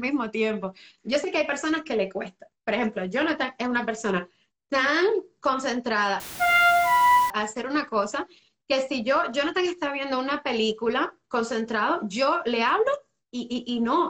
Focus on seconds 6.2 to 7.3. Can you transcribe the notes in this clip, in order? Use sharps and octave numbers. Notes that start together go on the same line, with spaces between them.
F5
B5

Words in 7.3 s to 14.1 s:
a hacer una cosa que si yo, Jonathan está viendo una película concentrado, yo le hablo y, y, y no,